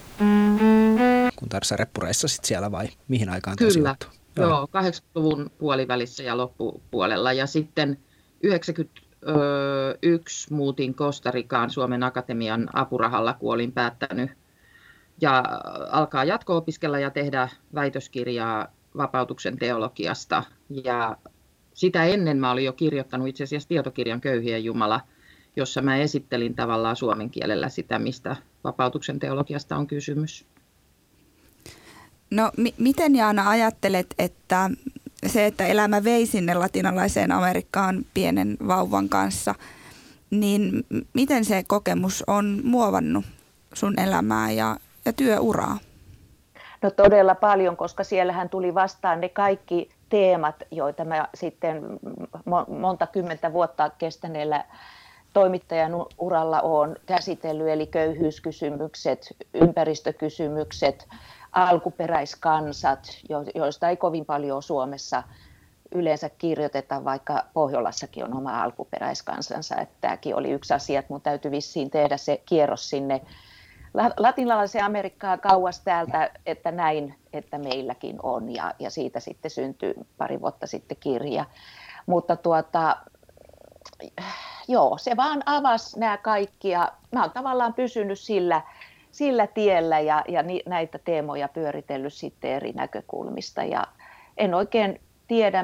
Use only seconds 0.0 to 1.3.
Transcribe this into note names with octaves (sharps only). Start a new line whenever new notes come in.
G#3
A3
B3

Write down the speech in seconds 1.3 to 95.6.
kun tässä reppureissa sit siellä vai mihin aikaan Kyllä, joo. joo, 80-luvun puolivälissä ja loppupuolella. Ja sitten 91 muutin Kostarikaan Suomen Akatemian apurahalla, kun olin päättänyt ja alkaa jatko-opiskella ja tehdä väitöskirjaa vapautuksen teologiasta. Ja sitä ennen mä olin jo kirjoittanut itse asiassa tietokirjan Köyhien Jumala, jossa mä esittelin tavallaan suomen kielellä sitä, mistä vapautuksen teologiasta on kysymys. No mi- miten Jaana ajattelet, että se, että elämä vei sinne latinalaiseen Amerikkaan pienen vauvan kanssa, niin miten se kokemus on muovannut sun elämää ja, ja työuraa? No todella paljon, koska siellähän tuli vastaan ne kaikki teemat, joita mä sitten monta kymmentä vuotta kestäneellä toimittajan uralla olen käsitellyt, eli köyhyyskysymykset, ympäristökysymykset, alkuperäiskansat, joista ei kovin paljon Suomessa yleensä kirjoiteta, vaikka Pohjolassakin on oma alkuperäiskansansa. Että tämäkin oli yksi asia, että mun täytyy vissiin tehdä se kierros sinne latinalaiseen Amerikkaan kauas täältä, että näin, että meilläkin on. Ja, ja siitä sitten syntyi pari vuotta sitten kirja. Mutta tuota, joo, se vaan avasi nämä kaikki ja mä oon tavallaan pysynyt sillä, sillä tiellä ja, ja ni, näitä teemoja pyöritellyt sitten eri näkökulmista ja en oikein tiedä,